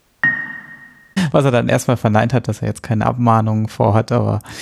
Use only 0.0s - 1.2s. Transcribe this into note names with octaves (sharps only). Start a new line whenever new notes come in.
A#6